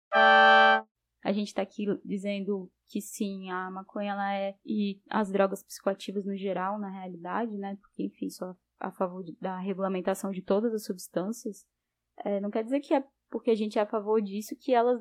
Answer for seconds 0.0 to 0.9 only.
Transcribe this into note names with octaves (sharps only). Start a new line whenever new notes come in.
A3 D5 E5 G5